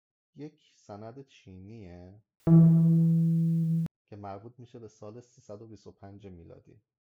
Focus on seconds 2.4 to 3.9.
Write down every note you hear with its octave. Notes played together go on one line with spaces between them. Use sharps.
E3